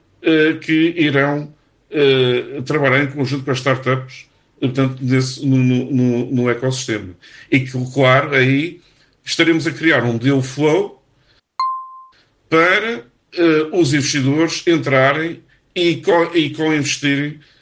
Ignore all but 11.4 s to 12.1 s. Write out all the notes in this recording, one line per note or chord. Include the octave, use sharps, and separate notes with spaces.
C6